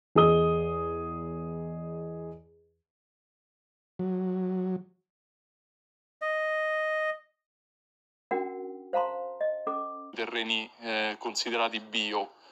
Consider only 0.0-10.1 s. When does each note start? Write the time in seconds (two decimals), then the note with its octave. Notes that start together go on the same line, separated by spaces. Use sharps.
0.15 E2 G#4 D#5 D#6 G7
3.99 F#3
6.22 D#5
8.31 C#4 D4 F#4 A#4 F#5 G5
8.93 C5 F5 A5 A#5 C6
9.41 D#5
9.67 C#4 A4 D6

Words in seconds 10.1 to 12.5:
terreni eh, considerati bio,